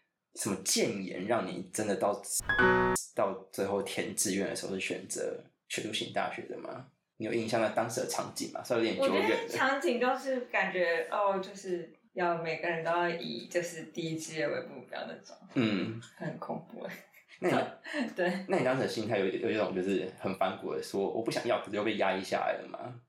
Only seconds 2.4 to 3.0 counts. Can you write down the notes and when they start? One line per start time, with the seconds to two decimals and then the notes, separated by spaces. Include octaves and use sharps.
2.49 G#6
2.59 B2 F#3 F#6